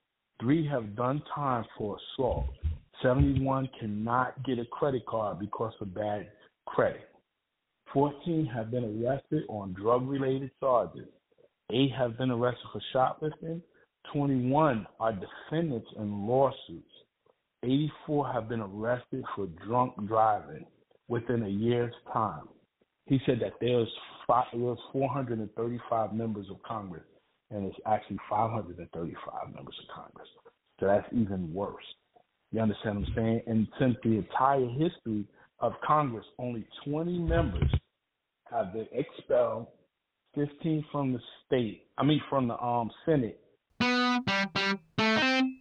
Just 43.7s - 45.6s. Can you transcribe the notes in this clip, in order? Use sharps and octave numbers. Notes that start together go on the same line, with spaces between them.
B3
G3
G3
A3
D#4
C4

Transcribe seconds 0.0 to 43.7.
Three have done time for assault. 71 cannot get a credit card because of bad credit. 14 have been arrested on drug-related charges. Eight have been arrested for shoplifting. 21 are defendants in lawsuits. 84 have been arrested for drunk driving within a year's time he said that there's five, there's 435 members of Congress, and it's actually 535 members of Congress. So that's even worse. You understand what I'm saying? And since the entire history of Congress, only 20 members have been expelled, 15 from the state, I mean from the um, Senate,